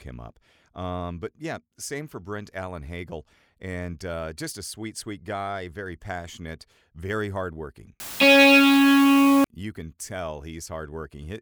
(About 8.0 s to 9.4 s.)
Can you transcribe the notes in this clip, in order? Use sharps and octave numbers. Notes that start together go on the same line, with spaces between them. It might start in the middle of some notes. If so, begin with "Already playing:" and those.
C#4